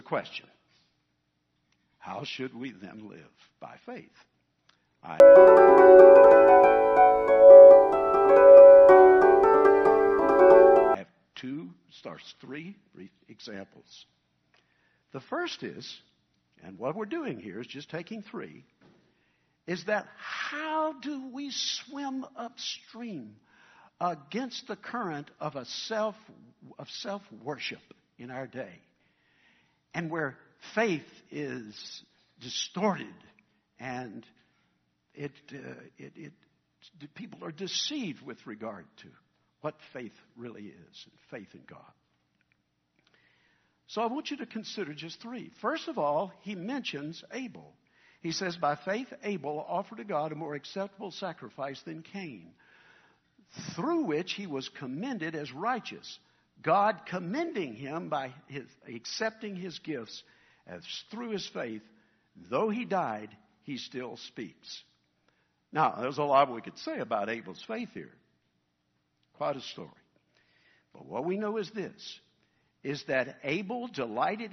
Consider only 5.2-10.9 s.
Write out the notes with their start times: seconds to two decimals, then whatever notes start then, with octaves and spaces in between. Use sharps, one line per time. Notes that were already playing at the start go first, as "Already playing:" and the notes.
Already playing: C#4 E4 B4 C#5
5.35 G3 F#4
5.47 A4
5.57 G4
5.68 C#4 E4
5.78 F#4
5.99 A3 G4
6.15 B4
6.24 A4
6.31 E4 B4
6.48 F#5
6.63 A3 G5
6.96 E4 F#5
7.28 A3 C#5
7.50 G4
7.60 D4
7.71 G4
7.92 A3 E5
8.14 G4
8.25 D4 C#5
8.36 B4
8.57 A3 G4
8.89 D4 F#4
9.21 A3 G4
9.43 A4
9.54 D4
9.65 G4
9.85 A3 G4
10.19 C#4 E4
10.29 G4
10.39 F#4
10.50 A3 G4
10.76 E5